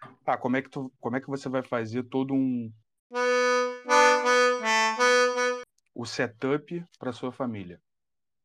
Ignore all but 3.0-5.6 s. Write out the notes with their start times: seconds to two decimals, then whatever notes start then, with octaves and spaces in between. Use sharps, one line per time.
3.13 B3
3.87 B3 D4
4.24 B3
4.62 A3
4.99 B3
5.36 B3